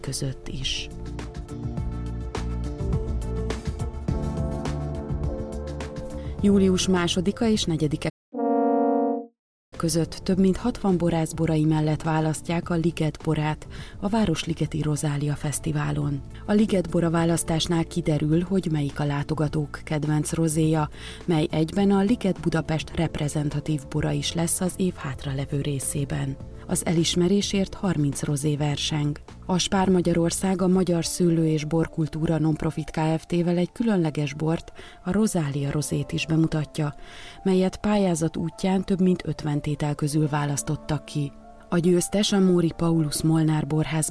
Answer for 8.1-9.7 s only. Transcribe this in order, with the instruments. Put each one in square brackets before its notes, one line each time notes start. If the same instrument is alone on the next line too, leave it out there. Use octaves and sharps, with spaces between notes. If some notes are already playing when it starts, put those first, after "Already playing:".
[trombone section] A#3 B3 C#4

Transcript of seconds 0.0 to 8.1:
között is. Július másodika és negyedike